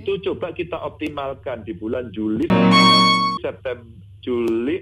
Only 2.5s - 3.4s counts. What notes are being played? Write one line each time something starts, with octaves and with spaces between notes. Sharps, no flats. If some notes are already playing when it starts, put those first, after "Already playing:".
Already playing: A#2 F#3 C4 D#4
C#6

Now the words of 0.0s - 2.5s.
itu coba kita optimalkan di bulan Juli